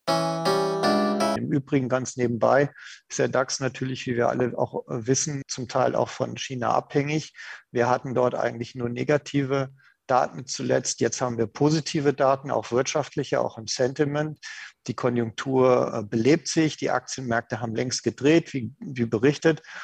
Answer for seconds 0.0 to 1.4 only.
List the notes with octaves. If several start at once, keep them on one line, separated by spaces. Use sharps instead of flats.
E3 C#4
G3 C#4
C#2 D4
C#3 E4